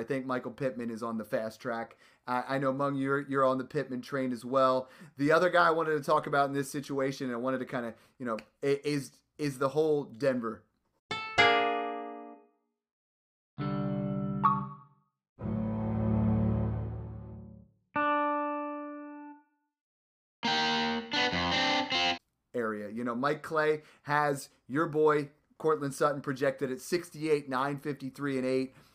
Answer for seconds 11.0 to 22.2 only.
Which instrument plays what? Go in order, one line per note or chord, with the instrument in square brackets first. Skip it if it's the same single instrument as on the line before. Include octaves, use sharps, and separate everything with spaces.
[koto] A4
A#3 D4 G#4
[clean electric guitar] C2 D3 G3
[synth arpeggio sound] A5 C#6 D#6
[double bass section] A1 D2 A2 D3 F#3
[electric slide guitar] D4
[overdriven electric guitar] A#3 G5
B3 D4
F2
C4 D4
C4 F4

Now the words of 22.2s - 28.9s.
area. You know, Mike Clay has your boy Courtland Sutton projected at 68, 953, and 8,